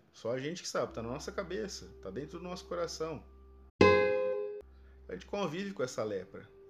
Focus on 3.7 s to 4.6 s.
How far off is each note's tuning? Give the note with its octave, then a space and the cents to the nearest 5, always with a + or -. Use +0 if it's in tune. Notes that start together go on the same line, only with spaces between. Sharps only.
G#4 +0 C5 -25